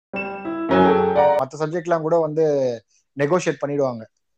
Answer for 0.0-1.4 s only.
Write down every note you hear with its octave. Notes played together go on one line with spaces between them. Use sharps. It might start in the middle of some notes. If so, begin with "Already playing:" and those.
G3 E7
E4
F#2 F#3 G#5
G#4 A4 G5
D5 F#5 A#5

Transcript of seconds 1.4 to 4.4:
மத்த சப்ஜெக்ட்லாம் கூட வந்து நெகோஷியேட் பண்ணிடுவாங்க.